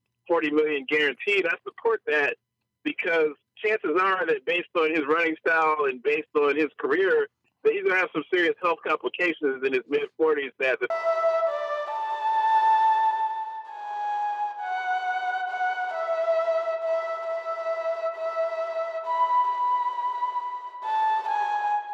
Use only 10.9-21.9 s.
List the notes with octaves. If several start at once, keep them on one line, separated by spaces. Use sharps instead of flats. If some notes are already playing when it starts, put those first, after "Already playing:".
Already playing: E5
D5
A5
G#5
F#5
F#5
E5
E5
E5
E5
B5
B5
A5
G#5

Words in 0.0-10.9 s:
40 million guaranteed, I support that because chances are that based on his running style and based on his career, that he's going to have some serious health complications in his mid 40s that the